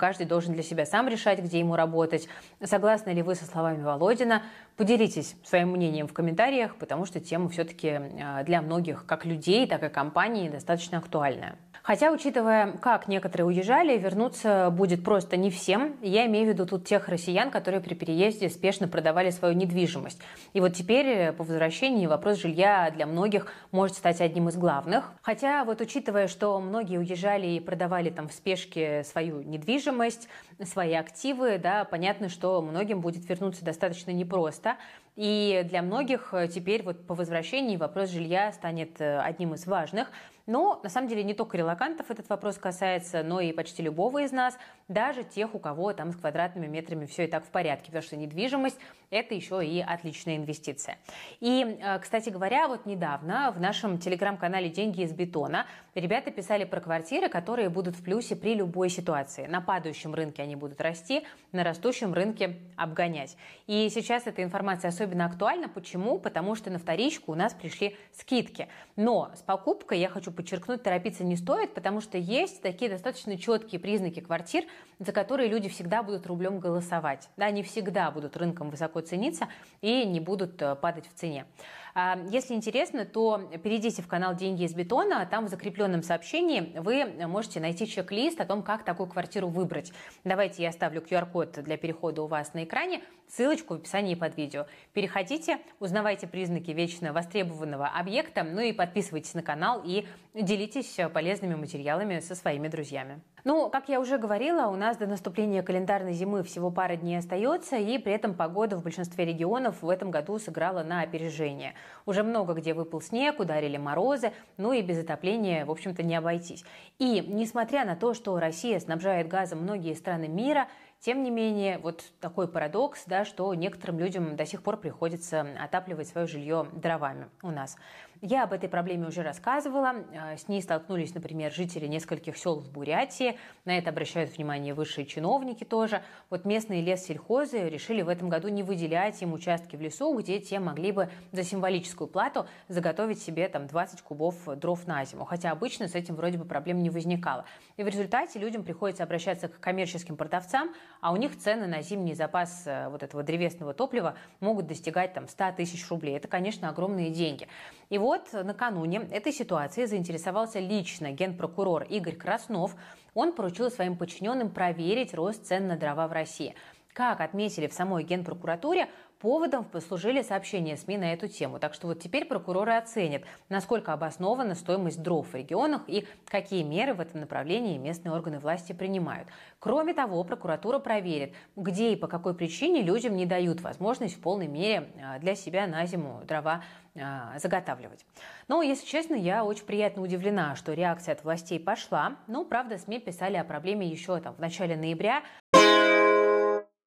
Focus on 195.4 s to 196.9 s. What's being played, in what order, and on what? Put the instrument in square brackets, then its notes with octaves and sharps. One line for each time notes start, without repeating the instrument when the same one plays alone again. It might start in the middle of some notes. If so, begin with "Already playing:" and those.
[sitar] G#3 E4 C5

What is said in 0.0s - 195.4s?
каждый должен для себя сам решать, где ему работать? Согласны ли вы со словами Володина? Поделитесь своим мнением в комментариях, потому что тема все-таки э, для многих, как людей, так и компаний, достаточно актуальная. Хотя, учитывая, как некоторые уезжали, вернуться будет просто не всем. Я имею в виду тут тех россиян, которые при переезде спешно продавали свою недвижимость. И вот теперь э, по возвращении вопрос жилья для многих может стать одним из главных. Хотя вот учитывая, что многие уезжали и продавали там в спешке свою недвижимость, свои активы, да, понятно, что многим будет вернуться достаточно непросто. И для многих э, теперь вот по возвращении вопрос жилья станет э, одним из важных. Но на самом деле не только релакантов этот вопрос касается, но и почти любого из нас, даже тех, у кого там с квадратными метрами все и так в порядке, потому что недвижимость– это еще и отличная инвестиция. И, э, кстати говоря, вот недавно в нашем телеграм-канале «Деньги из бетона» ребята писали про квартиры, которые будут в плюсе при любой ситуации. На падающем рынке они будут расти, на растущем рынке обгонять. И сейчас эта информация особенно актуальна. Почему? Потому что на вторичку у нас пришли скидки. Но с покупкой, я хочу подчеркнуть, торопиться не стоит, потому что есть такие достаточно четкие признаки квартир, за которые люди всегда будут рублем голосовать. Да, они всегда будут рынком высоко цениться и не будут э, падать в цене. А, если интересно, то перейдите в канал «Деньги из бетона». Там в закрепленном сообщении вы можете найти чек-лист о том, как такую квартиру выбрать. Давайте я оставлю QR-код для перехода у вас на экране, ссылочку в описании под видео. Переходите, узнавайте признаки вечно востребованного объекта, ну и подписывайтесь на канал и делитесь полезными материалами со своими друзьями. Ну, как я уже говорила, у нас до наступления календарной зимы всего пара дней остается, и при этом погода в большинстве регионов в этом году сыграла на опережение. Уже много где выпал снег, ударили морозы, ну и без отопления, в общем-то, не обойтись. И несмотря на то, что Россия снабжает газом многие страны мира, тем не менее, вот такой парадокс, да, что некоторым людям до сих пор приходится отапливать свое жилье дровами у нас. Я об этой проблеме уже рассказывала. Э, с ней столкнулись, например, жители нескольких сел в Бурятии. На это обращают внимание высшие чиновники тоже. Вот местные лессельхозы решили в этом году не выделять им участки в лесу, где те могли бы за символическую плату заготовить себе там 20 кубов дров на зиму. Хотя обычно с этим вроде бы проблем не возникало. И в результате людям приходится обращаться к коммерческим продавцам, а у них цены на зимний запас э, вот этого древесного топлива могут достигать там 100 тысяч рублей. Это, конечно, огромные деньги. И вот накануне этой ситуации заинтересовался лично генпрокурор Игорь Краснов. Он поручил своим подчиненным проверить рост цен на дрова в России. Как отметили в самой Генпрокуратуре, Поводом послужили сообщения СМИ на эту тему. Так что вот теперь прокуроры оценят, насколько обоснована стоимость дров в регионах и какие меры в этом направлении местные органы власти принимают. Кроме того, прокуратура проверит, где и по какой причине людям не дают возможность в полной мере а, для себя на зиму дрова а, заготавливать. Но, если честно, я очень приятно удивлена, что реакция от властей пошла. Ну, правда, СМИ писали о проблеме еще там, в начале ноября.